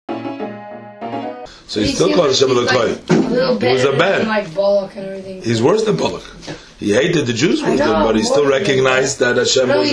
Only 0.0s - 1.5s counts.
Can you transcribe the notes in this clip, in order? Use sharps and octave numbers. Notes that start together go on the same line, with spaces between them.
A#2 C#4 E4
C#4 E4
A#2 G#3
A#2
A#2 A#3
A#3 C#4
B3 D#4